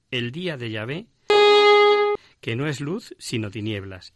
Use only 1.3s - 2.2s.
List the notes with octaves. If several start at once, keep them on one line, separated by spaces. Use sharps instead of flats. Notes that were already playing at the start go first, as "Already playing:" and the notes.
Already playing: G#4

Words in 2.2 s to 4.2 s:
que no es luz sino tinieblas.